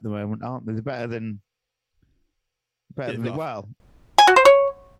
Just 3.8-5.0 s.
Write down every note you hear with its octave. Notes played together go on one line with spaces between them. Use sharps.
G#5
F#4
C5
C#5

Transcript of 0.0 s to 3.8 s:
the moment, aren't they? They're better than better than well,